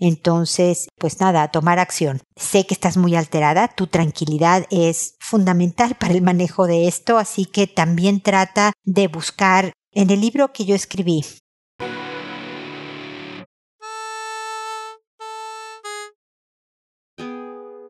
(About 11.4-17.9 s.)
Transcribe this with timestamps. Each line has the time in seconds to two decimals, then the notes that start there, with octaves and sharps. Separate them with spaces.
11.80 A#2 D3 F#3 F#4 B4
13.82 A4
15.21 A4
15.84 G#4
17.18 B3 G#4 G5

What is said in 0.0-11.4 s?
Entonces, pues nada, tomar acción. Sé que estás muy alterada, tu tranquilidad es fundamental para el manejo de esto, así que también trata de buscar en el libro que yo escribí,